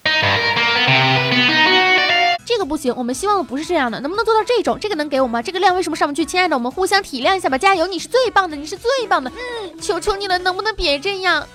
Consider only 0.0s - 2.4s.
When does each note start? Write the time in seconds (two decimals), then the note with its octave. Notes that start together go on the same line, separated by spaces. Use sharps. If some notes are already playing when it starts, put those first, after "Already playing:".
0.06 D#4
0.23 G2
0.36 A#4
0.57 A#3
0.75 B3
0.88 C3
1.16 B4
1.32 B3
1.49 D#4
1.67 F#4
1.98 D5
2.10 F5